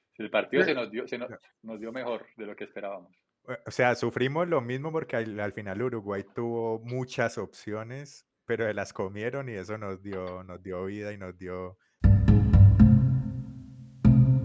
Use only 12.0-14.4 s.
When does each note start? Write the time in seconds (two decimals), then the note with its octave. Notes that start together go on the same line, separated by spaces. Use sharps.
12.04 G2
12.28 G#2
12.53 G2
12.79 C3
14.05 C3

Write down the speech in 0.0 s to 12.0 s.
el partido se nos dio, se nos dio mejor de lo que esperábamos. O sea, sufrimos lo mismo porque al, final Uruguay tuvo muchas opciones, pero se las comieron y eso nos dio, nos dio vida y nos dio